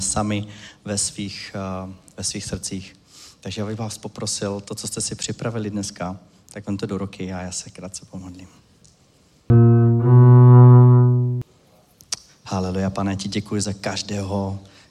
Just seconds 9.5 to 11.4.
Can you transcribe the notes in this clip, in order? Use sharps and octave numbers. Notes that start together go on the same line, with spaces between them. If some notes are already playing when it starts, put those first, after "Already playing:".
Already playing: A#2
B2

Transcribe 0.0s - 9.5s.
sami ve svých, uh, ve svých srdcích. Takže já bych vás poprosil, to, co jste si připravili dneska, tak vemte do ruky a já se krátce pomodlím.